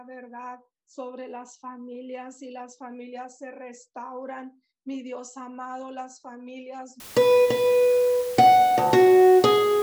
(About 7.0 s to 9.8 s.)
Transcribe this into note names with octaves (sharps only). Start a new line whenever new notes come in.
B4
B4
F#5
D2
F#4
G#4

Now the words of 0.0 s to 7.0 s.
verdad sobre las familias y las familias se restauran. Mi Dios amado, las familias